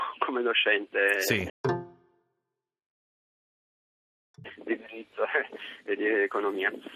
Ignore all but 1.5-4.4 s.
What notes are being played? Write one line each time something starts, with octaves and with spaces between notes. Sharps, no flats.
C3 F3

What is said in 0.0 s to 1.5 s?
come docente sì.